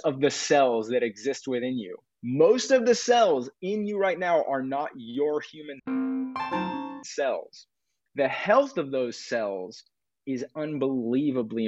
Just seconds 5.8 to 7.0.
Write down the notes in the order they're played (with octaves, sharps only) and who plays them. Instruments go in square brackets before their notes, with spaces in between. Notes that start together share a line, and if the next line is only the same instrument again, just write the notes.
[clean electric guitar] C4 A#4
[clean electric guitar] G5 [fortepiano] A5 C6
[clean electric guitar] F#3 D#4 F4 [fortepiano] C5 A5 A#5
[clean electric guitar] C#4